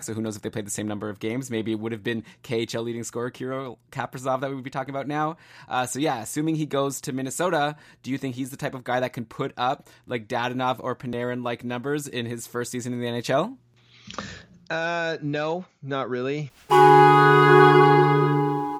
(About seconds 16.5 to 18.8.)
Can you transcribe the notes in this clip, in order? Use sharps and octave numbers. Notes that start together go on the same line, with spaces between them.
D3 F#4 G#4 G#5 B5 C#6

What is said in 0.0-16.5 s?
So who knows if they played the same number of games? Maybe it would have been KHL leading scorer Kirill Kaprizov that we would be talking about now. Uh, so yeah, assuming he goes to Minnesota, do you think he's the type of guy that can put up like Dadonov or Panarin like numbers in his first season in the NHL? Uh, no, not really.